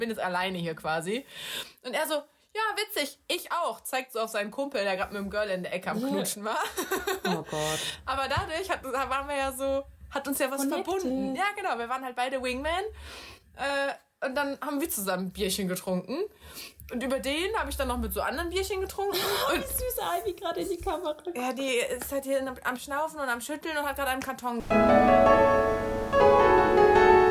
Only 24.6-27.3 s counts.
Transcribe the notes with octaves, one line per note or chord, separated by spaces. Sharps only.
A2 G#3 B3 E5 G#5
D5 F#5
C#5 E5
A4 C#5
C#5
G#4 B4
F#4 A4
F#4
G#4
F#4 A4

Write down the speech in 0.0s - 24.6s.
Bin jetzt alleine hier quasi. Und er so, ja, witzig, ich auch. Zeigt so auf seinen Kumpel, der gerade mit dem Girl in der Ecke am Knutschen war. Oh Gott. Aber dadurch hat, waren wir ja so, hat uns ja was Connected. verbunden. Ja, genau. Wir waren halt beide Wingman. Äh, und dann haben wir zusammen ein Bierchen getrunken. Und über den habe ich dann noch mit so anderen Bierchen getrunken. Oh, wie süß Ivy gerade in die Kamera. Ja, die ist halt hier am Schnaufen und am Schütteln und hat gerade einen Karton